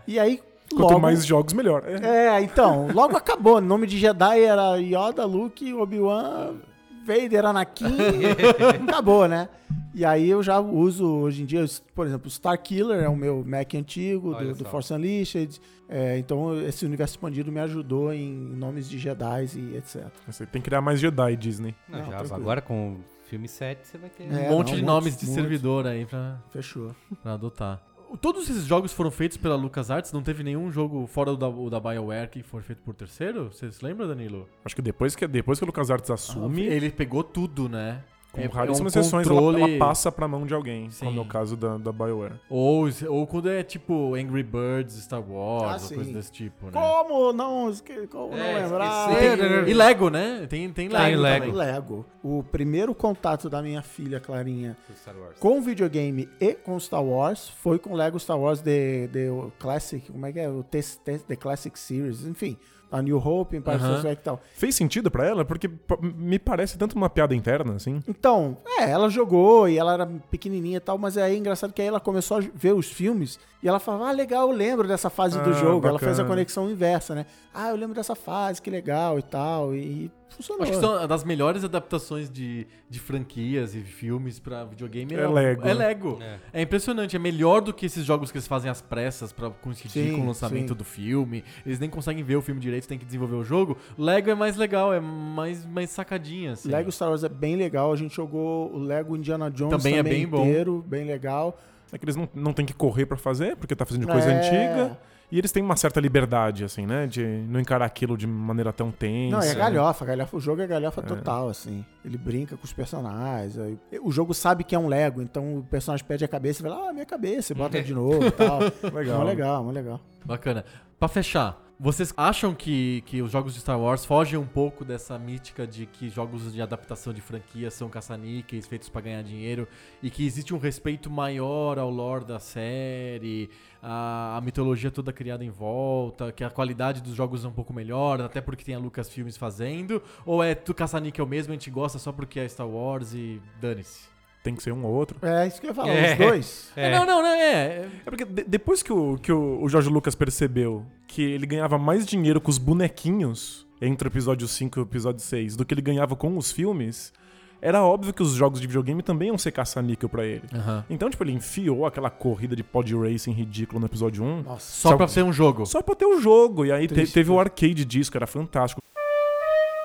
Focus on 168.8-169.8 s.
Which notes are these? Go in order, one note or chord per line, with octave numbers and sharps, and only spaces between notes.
D5
D#5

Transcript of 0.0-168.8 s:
E aí, Quanto logo... mais jogos, melhor. É. É, então, logo acabou. O nome de Jedi era Yoda, Luke, Obi-Wan, Vader, Anakin, acabou, né? E aí eu já uso hoje em dia, por exemplo, o Star Killer é o meu Mac antigo, Olha do, do só. Force Unleashed. É, então esse universo expandido me ajudou em nomes de Jedi e etc. Você tem que criar mais Jedi, Disney. Não, Não, já, agora com o filme 7 você vai ter. É, um monte não, de muitos, nomes de muitos. servidor aí pra, Fechou. pra adotar. Todos esses jogos foram feitos pela LucasArts? Não teve nenhum jogo fora o da, o da BioWare que foi feito por terceiro? Você se lembra, Danilo? Acho que depois que, depois que o LucasArts assume, Ele pegou tudo, né? Com É- raríssimas é um exceções, ela, controle- ela passa pra mão de alguém, Sim. como é o caso da, da BioWare. Ou, ou quando é tipo Angry Birds, Star Wars, Ah, coisa desse tipo, né? Como não, esque- como não É, lembrar? esquecer, E Lego, né? Tem, tem Lego. Tem Lego. Lego. O primeiro contato da minha filha, Clarinha, Star Wars. com videogame e com Star Wars foi com Lego Star Wars The, The Classic, como é que é? O The Classic Series, enfim. A New Hope, Empire Aham. Strikes Back e tal. Fez sentido pra ela? Porque me parece tanto uma piada interna, assim. Então, é, ela jogou e ela era pequenininha e tal, mas aí é engraçado que aí ela começou a ver os filmes e ela falava, ah, legal, eu lembro dessa fase do Ah, jogo. Ela fez a bacana. conexão inversa, né? Ah, eu lembro dessa fase, que legal e tal. E funcionou. Acho que são das melhores adaptações de, de franquias e filmes pra videogame. É Lego, É? Lego. É. É. impressionante. É melhor do que esses jogos que eles fazem às pressas pra coincidir Sim, com o lançamento sim. do filme. Eles nem conseguem ver o filme direito, tem que desenvolver o jogo. Lego é mais legal, é mais, mais sacadinha, assim. Lego Star Wars é bem legal. A gente jogou o Lego Indiana Jones Também também, é bem bom. inteiro, bem legal. É que eles não, não tem que correr pra fazer, porque tá fazendo de coisa É. antiga. E eles têm uma certa liberdade, assim, né? De não encarar aquilo de maneira tão tensa. Não, é né? galhofa, galhofa. O jogo é galhofa total, assim. Ele brinca com os personagens. aí- O jogo sabe que é um Lego, então o personagem pede a cabeça e fala, ah, minha cabeça, e bota de novo e tal. Legal. Mó legal, mó legal. Bacana. Pra fechar, vocês acham que, que os jogos de Star Wars fogem um pouco dessa mítica de que jogos de adaptação de franquia são caça-níqueis feitos pra ganhar dinheiro e que existe um respeito maior ao lore da série, a, a mitologia toda criada em volta, que a qualidade dos jogos é um pouco melhor, até porque tem a Lucasfilmes fazendo? Ou é tu caça-níquel mesmo, a gente gosta só porque é Star Wars e dane-se? Tem que ser um ou outro. É isso que eu ia falar, É. os dois. É. Não, não, não, é. É porque de- depois que, o, que o, o Jorge Lucas percebeu que ele ganhava mais dinheiro com os bonequinhos entre o episódio 5 e o episódio 6 do que ele ganhava com os filmes, era óbvio que os jogos de videogame também iam ser caça-níquel pra ele. Aham. Então, tipo, ele enfiou aquela corrida de pod racing ridículo no episódio 1. Nossa. Só Só- pra ser um jogo. Só pra ter o jogo. E aí Triste, teve o arcade disco, que era fantástico.